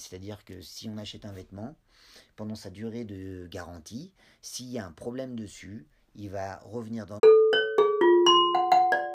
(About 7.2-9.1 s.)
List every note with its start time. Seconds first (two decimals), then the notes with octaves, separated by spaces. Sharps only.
7.23 A4
7.53 C#5
7.78 G#4
8.01 F4
8.26 C6
8.55 F#5
8.72 F#5
8.92 D5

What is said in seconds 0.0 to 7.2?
C'est-à-dire que si on achète un vêtement, pendant sa durée de garantie, s'il y a un problème dessus, il va revenir dans